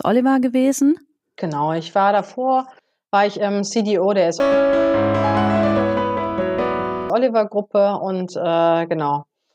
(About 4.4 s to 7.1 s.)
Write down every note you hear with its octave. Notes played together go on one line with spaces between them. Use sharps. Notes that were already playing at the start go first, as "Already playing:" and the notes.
Already playing: C#4 E4 D5
C#4
E4
G#2
E4
G#5
G#3 F#5
E5
E4
D5
B3 C#5
B3 B4
E4 B4
F#3 C#5
B3 D5
F#3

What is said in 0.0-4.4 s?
Oliver gewesen? Genau, ich war davor, war ich ähm, CDO der S.